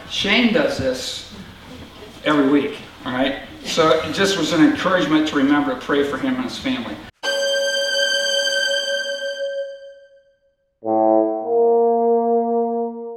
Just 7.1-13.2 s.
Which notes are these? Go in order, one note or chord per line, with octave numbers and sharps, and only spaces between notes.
C#5 G6
A2
A#3